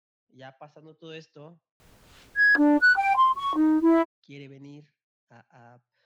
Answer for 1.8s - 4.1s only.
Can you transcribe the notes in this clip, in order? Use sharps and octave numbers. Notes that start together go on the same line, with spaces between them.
G#6
D4
F#6
G5
C6
C#6
D#4
E4